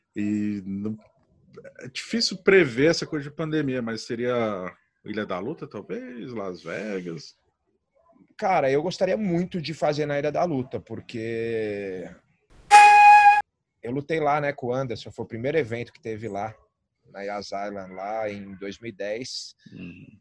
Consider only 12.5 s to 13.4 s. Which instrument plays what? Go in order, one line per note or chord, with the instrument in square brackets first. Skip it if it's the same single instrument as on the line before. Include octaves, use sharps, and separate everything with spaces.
[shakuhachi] G#5